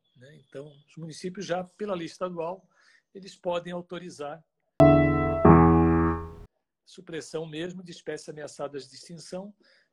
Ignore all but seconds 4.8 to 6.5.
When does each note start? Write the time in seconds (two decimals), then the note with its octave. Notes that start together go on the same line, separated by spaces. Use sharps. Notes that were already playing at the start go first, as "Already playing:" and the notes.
Already playing: E2 D3 E5
5.45 E2 E3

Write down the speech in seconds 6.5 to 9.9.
supressão mesmo de espécies ameaçadas de extinção,